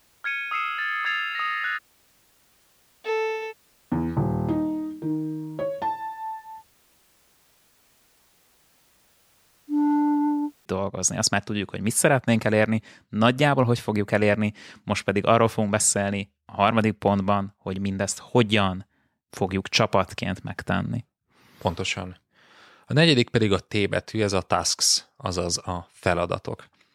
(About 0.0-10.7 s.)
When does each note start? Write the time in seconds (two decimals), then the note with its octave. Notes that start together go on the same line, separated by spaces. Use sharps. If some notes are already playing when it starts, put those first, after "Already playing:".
0.24 F6 G#6 C#7 D#7
0.51 D#6 E6 C7 C#7 E7
0.78 A6
1.05 D#6 G#6 A6 C7 F7
1.35 D#6 A#6
1.64 F#6
3.05 A4
3.92 E2
4.17 D#1
4.48 D#4
5.02 D#3
5.59 C#5
5.82 A5
9.69 D4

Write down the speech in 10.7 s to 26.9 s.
dolgozni. Azt már tudjuk, hogy mit szeretnénk elérni, nagyjából hogy fogjuk elérni, most pedig arról fogunk beszélni a harmadik pontban, hogy mindezt hogyan fogjuk csapatként megtenni. Pontosan. A negyedik pedig a T betű, ez a tasks, azaz a feladatok.